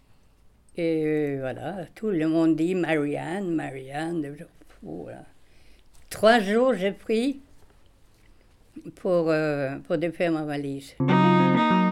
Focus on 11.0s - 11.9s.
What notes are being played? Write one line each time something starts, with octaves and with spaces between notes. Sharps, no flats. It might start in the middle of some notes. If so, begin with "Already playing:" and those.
Already playing: C#3 C4 F4
F#3 D#4
F4
C4
A#3 D#4
F#3